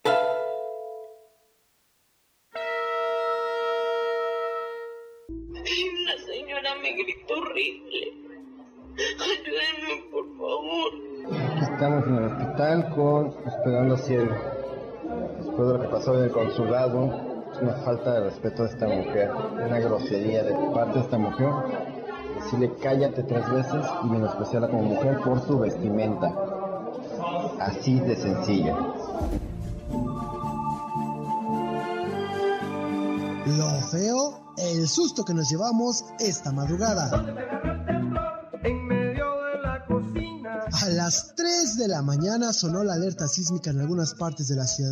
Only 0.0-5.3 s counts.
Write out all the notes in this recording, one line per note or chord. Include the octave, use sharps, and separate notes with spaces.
A4 B4 E5 F5
A#4 E5